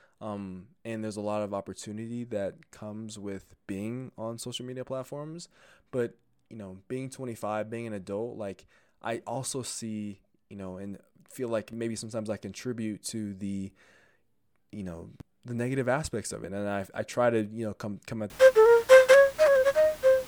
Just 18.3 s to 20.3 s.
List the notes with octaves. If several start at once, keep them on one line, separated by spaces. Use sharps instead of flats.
C5
A4
A#4
C5
C5
C#5
D#5
C#5
C5
C#5
D#5
C5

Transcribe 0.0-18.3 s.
um, and there's a lot of opportunity that comes with being on social media platforms. But you know, being 25, being an adult, like I also see, you know, and feel like maybe sometimes I contribute to the, you know, the negative aspects of it, and I I try to you know come come at